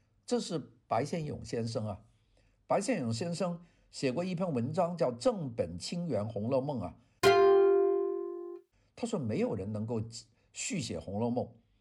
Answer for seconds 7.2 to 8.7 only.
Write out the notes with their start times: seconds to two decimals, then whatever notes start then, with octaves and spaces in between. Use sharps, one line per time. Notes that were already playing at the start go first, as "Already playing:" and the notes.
7.23 F4 G4 F5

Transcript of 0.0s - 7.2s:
这是白先勇先生啊，白先勇先生写过一篇文章叫《正本清源红楼梦》啊，